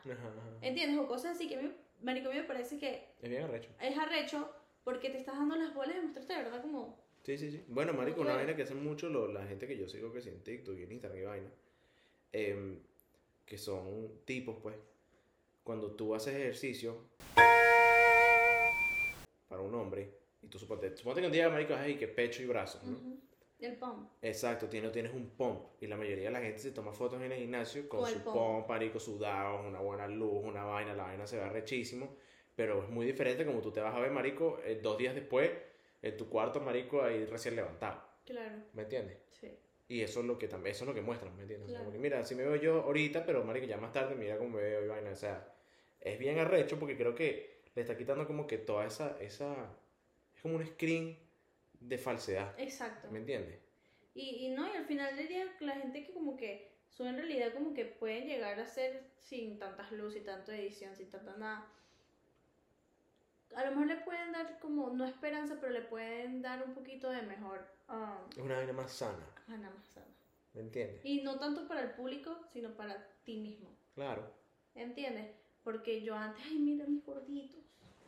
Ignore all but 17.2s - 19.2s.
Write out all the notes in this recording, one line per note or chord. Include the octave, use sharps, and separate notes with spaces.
A#4 F5 A#5 G#6 D7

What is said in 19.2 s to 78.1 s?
para un hombre, y tú suponte, suponte que un día, marico, ay, que pecho y brazos, ¿no? El pump. Exacto, tienes, tienes un pump. Y la mayoría de la gente se toma fotos en el gimnasio con Con el su pump. pump, marico, sudado, una buena luz, una vaina, la vaina se ve rechísimo. Pero es muy diferente como tú te vas a ver, marico, eh, dos días después, en tu cuarto, marico, ahí recién levantado. Claro, ¿Me entiendes? sí. Y eso es lo que también, eso es lo que muestran, ¿me entiendes? O sea, Claro. Porque mira, si me veo yo ahorita, pero marico, ya más tarde mira cómo me veo y vaina. O sea, es bien arrecho porque creo que le está quitando como que toda esa, esa, es como un screen de falsedad, Exacto. ¿me entiendes? Y, y no, y al final del día, la gente que como que sube en realidad como que pueden llegar a ser sin tantas luces y tanta edición, sin tanta nada. A lo mejor le pueden dar como, no esperanza, pero le pueden dar un poquito de mejor ah, Es una vaina más sana, gana más sana. ¿me entiendes? Y no tanto para el público, sino para ti mismo. Claro. ¿Entiendes? Porque yo antes, ay, mira mis gorditos.